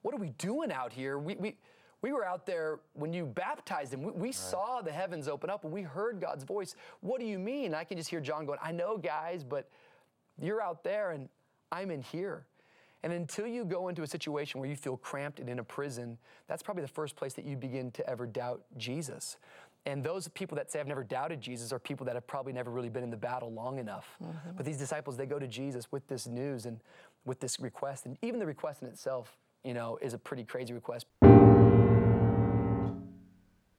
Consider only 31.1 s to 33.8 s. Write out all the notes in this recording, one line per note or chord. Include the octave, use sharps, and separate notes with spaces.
D1 A1 G2 A#2 G4